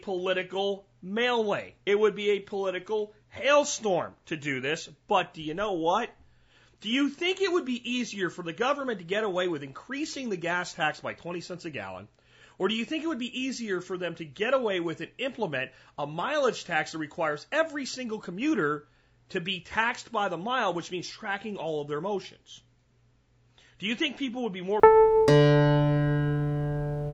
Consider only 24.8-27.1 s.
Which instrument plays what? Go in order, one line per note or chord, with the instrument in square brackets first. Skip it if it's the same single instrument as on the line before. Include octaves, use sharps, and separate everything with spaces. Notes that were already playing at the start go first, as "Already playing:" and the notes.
[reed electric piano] A4
[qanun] D3